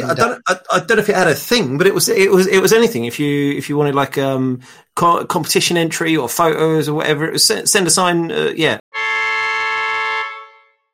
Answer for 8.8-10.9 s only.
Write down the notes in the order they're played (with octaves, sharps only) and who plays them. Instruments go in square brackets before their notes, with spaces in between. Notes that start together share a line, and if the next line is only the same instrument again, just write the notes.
[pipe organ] A4 C#5 C6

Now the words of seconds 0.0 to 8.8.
Yeah, I don't, I, I don't know if it had a thing, but it was it was it was anything. If you if you wanted like um co- competition entry or photos or whatever, it was send, send a sign, uh, yeah,